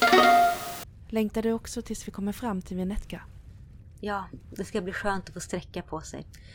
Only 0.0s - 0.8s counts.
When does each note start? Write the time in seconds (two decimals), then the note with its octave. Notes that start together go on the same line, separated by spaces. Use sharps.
0.02 F5
0.07 D5
0.12 F#4
0.18 D#5
0.23 F5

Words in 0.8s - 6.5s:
Längtar du också tills vi kommer fram till Venetka? Ja, det ska bli skönt att få sträcka på sig.